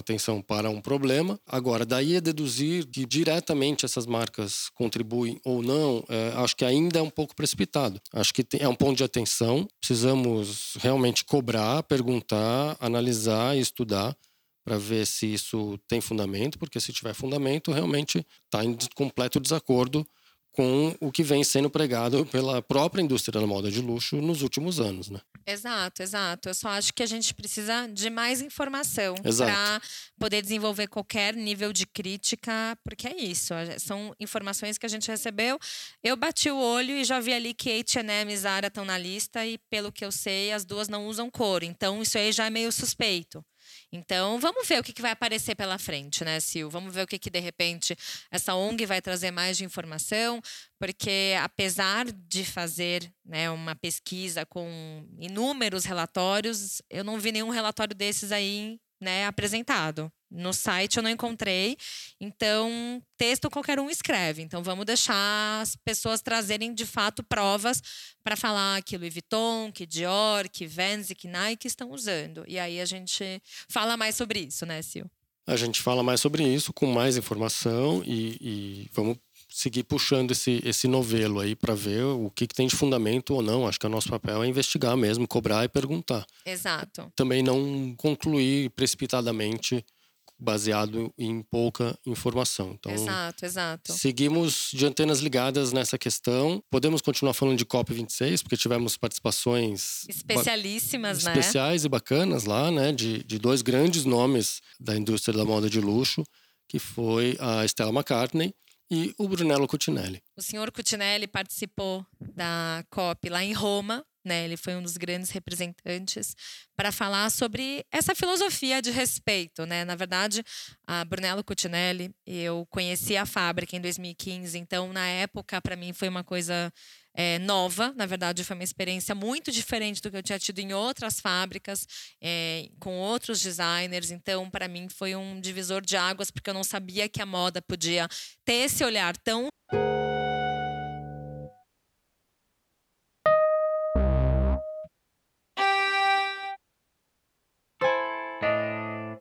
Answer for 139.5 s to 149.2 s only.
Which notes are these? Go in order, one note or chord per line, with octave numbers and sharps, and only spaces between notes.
D2 G#4 A#4 F#5
D#5
C2
G4 G5
E4 A4 C5 G#5
A2 D4 D#5